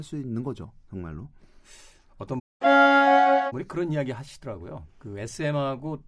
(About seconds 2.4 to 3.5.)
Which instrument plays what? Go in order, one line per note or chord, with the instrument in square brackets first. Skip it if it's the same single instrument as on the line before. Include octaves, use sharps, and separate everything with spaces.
[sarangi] C#4 [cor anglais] F5
[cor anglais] F#5